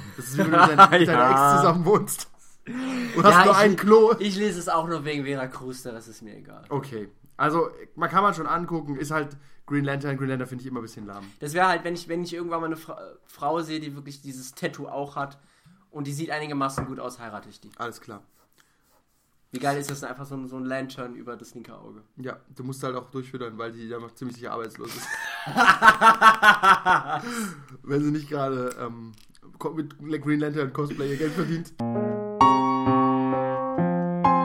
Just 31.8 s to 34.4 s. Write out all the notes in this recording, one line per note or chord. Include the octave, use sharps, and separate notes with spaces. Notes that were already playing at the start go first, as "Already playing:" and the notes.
Already playing: A#2
G#3
C3 A#5 C#6
C3
C4
F3
C4 G#5 C6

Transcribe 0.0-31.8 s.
Das ist wie wenn du mit deiner, mit deiner Ja. Ex zusammen wohnst. Und hast Ja, nur ich, ein Klo. Ich lese es auch nur wegen Vera Cruz, das ist mir egal. Okay. Also, man kann man schon angucken, ist halt Green Lantern. Green Lantern finde ich immer ein bisschen lahm. Das wäre halt, wenn ich, wenn ich irgendwann mal eine Fra Frau sehe, die wirklich dieses Tattoo auch hat und die sieht einigermaßen gut aus, heirate ich die. Alles klar. Wie geil ist das einfach so ein, so ein Lantern über das linke Auge? Ja, du musst halt auch durchfüttern, weil die einfach ziemlich sicher arbeitslos ist. Wenn sie nicht gerade ähm, mit Green Lantern Cosplay ihr Geld verdient.